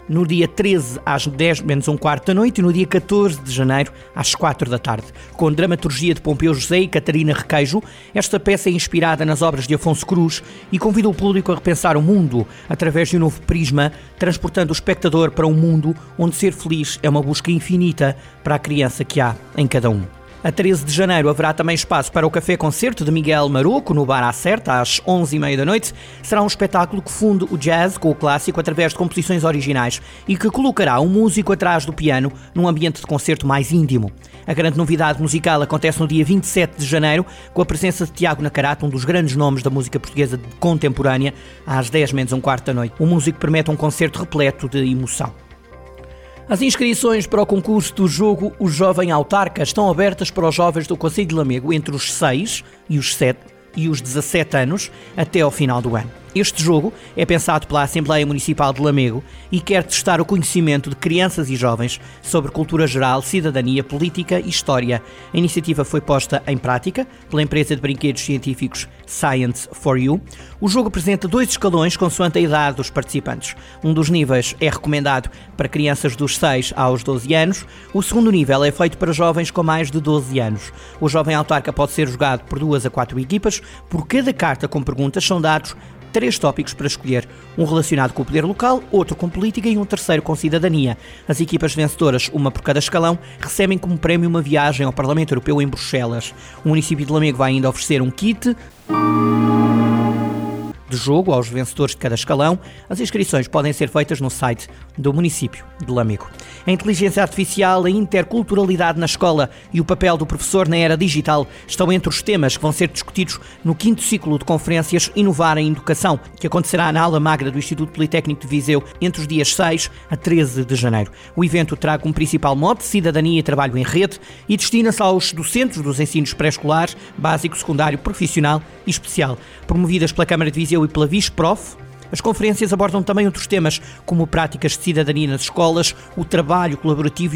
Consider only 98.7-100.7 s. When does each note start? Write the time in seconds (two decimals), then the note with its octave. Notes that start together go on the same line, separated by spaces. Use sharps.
98.89 A#2 G#3 D4 D#4 G#4 D6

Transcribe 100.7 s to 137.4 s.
de jogo aos vencedores de cada escalão. As inscrições podem ser feitas no site do município de Lamego. A inteligência artificial, a interculturalidade na escola e o papel do professor na era digital estão entre os temas que vão ser discutidos no quinto ciclo de conferências Inovar em Educação, que acontecerá na aula magra do Instituto Politécnico de Viseu entre os dias 6 a 13 de janeiro. O evento terá como principal mote cidadania e trabalho em rede e destina-se aos docentes dos ensinos pré-escolares, básico, secundário, profissional e especial, promovidas pela Câmara de Viseu e pela VISPROF, as conferências abordam também outros temas, como práticas de cidadania nas escolas, o trabalho colaborativo